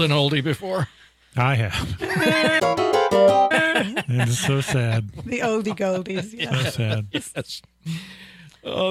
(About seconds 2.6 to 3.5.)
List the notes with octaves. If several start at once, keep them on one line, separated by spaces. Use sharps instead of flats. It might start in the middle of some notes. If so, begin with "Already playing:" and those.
E3 A#4 C#5 F5
D#4 F4 F#4 G#4 D#5 E5
G#4 A4 B4 C5 F5 G5
G3 A#4 D5 F5
C4 G4 D#5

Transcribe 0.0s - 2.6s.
an oldie before. I have.